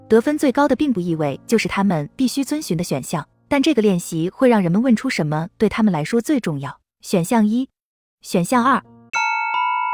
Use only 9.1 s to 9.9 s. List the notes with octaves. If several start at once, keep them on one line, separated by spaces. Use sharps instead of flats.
A5 A#5 F6 C#7 E7
B5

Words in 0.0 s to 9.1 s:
得分最高的并不意味就是他们必须遵循的选项，但这个练习会让人们问出什么对他们来说最重要。选项一，选项二，